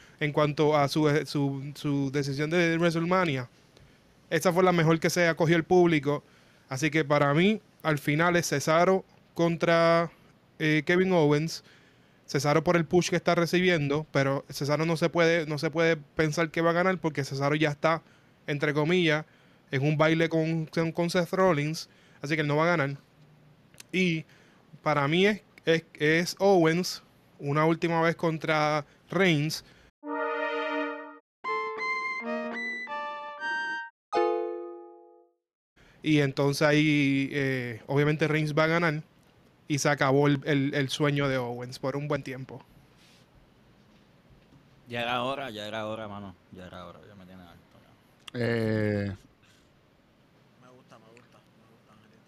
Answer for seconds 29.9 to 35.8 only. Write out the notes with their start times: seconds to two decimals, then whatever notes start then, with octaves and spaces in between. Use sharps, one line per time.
30.03 D4 A#4 D#5
31.44 A4 C6
31.79 C6 C7
32.23 A#3 D#5
32.54 B6
32.89 D5 A5
33.40 A#5 G6
34.13 F4 A4 B4 F5 G#5 D#6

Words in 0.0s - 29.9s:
en cuanto a su, su, su decisión de WrestleMania. Esa fue la mejor que se acogió el público. Así que para mí, al final es Cesaro contra eh, Kevin Owens. Cesaro por el push que está recibiendo, pero Cesaro no se puede, no se puede pensar que va a ganar porque Cesaro ya está, entre comillas, en un baile con, con- Seth Rollins, así que él no va a ganar. Y para mí es, es, es Owens una última vez contra Reigns,